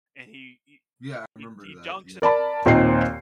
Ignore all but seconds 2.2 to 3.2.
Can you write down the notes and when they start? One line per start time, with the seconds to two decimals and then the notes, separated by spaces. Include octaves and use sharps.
2.22 A#4 D5 A5 B5
2.66 D#2 A#2 C4 D#4 C5 C7